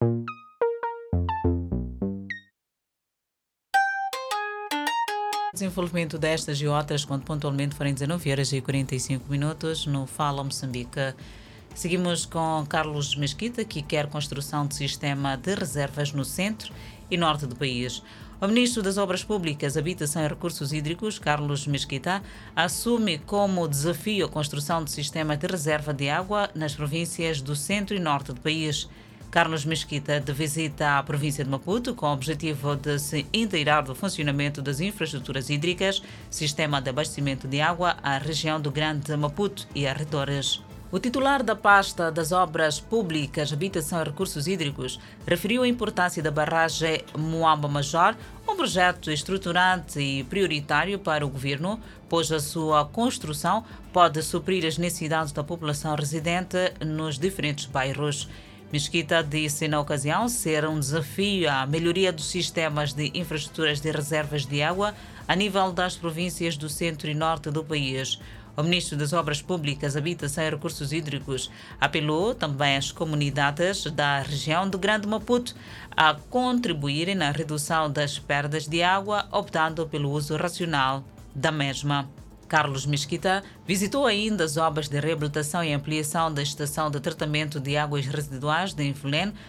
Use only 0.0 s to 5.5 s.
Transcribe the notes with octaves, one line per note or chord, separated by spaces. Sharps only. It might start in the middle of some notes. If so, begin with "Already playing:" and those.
A#2
D#6
A#4
A#4
F2
A5
F2
B1
G2
A#6
G5
C5
G#4
D4
A#5
G#4
G#4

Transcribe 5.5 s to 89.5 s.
desenvolvimento destas e outras quando pontualmente forem 19 horas e 45 minutos no Fala Moçambique. Seguimos com Carlos Mesquita, que quer construção de sistema de reservas no centro e norte do país. O ministro das Obras Públicas, Habitação e Recursos Hídricos, Carlos Mesquita, assume como desafio a construção de sistema de reserva de água nas províncias do centro e norte do país. Carlos Mesquita de visita à província de Maputo com o objetivo de se inteirar do funcionamento das infraestruturas hídricas, sistema de abastecimento de água à região do Grande Maputo e arredores. O titular da pasta das Obras Públicas, Habitação e Recursos Hídricos referiu a importância da barragem Moamba Major, um projeto estruturante e prioritário para o governo, pois a sua construção pode suprir as necessidades da população residente nos diferentes bairros. Mesquita disse na ocasião ser um desafio a melhoria dos sistemas de infraestruturas de reservas de água a nível das províncias do centro e norte do país. O ministro das Obras Públicas, Habitação e Recursos Hídricos apelou também às comunidades da região do Grande Maputo a contribuírem na redução das perdas de água, optando pelo uso racional da mesma. Carlos Mesquita visitou ainda as obras de reabilitação e ampliação da estação de tratamento de águas residuais de Infulene,